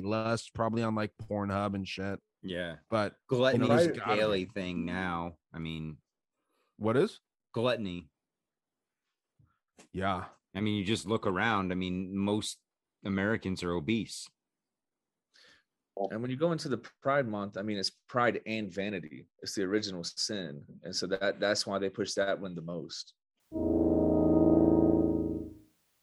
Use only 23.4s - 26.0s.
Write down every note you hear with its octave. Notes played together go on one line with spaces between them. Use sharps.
A1 E2 D#4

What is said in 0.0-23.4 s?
Lust, probably on like Pornhub and shit. Yeah. But Gluttony you know, is a gotta daily thing now. I mean, What is? gluttony. Yeah. I mean, you just look around. I mean, most Americans are obese. And when you go into the Pride Month, I mean, it's pride and vanity. It's the original sin, and so that that's why they push that one the most.